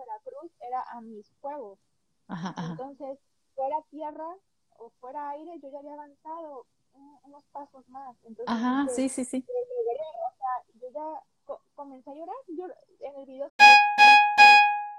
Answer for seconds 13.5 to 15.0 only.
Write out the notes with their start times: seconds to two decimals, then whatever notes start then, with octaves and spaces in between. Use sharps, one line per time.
13.60 G#5
13.99 G#5
14.38 G#5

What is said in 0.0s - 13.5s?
Veracruz era a mis juegos. Entonces, fuera tierra o fuera aire, yo ya había avanzado unos pasos más. Entonces, Ajá, sí, sí, sí. yo ya comencé a llorar. Yo, en el video